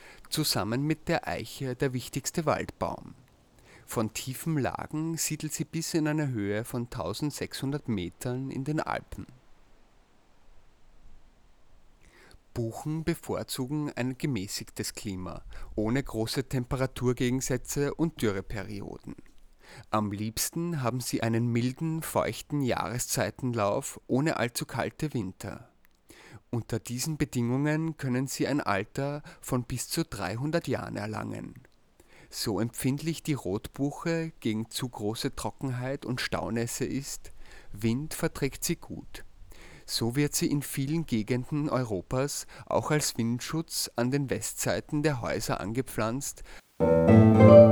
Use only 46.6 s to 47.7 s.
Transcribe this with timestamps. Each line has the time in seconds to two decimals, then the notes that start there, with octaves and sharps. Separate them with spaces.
46.80 E2
47.08 A2 E5
47.34 A2
47.40 C5
47.48 D5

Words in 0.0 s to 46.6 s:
zusammen mit der Eiche der wichtigste Waldbaum. Von tiefen Lagen siedelt sie bis in eine Höhe von 1600 Metern in den Alpen Buchen bevorzugen ein gemäßigtes Klima, ohne große Temperaturgegensätze und Dürreperioden. Am liebsten haben sie einen milden, feuchten Jahreszeitenlauf ohne allzu kalte Winter. Unter diesen Bedingungen können sie ein Alter von bis zu 300 Jahren erlangen. So empfindlich die Rotbuche gegen zu große Trockenheit und Staunässe ist, Wind verträgt sie gut So wird sie in vielen Gegenden Europas auch als Windschutz an den Westseiten der Häuser angepflanzt,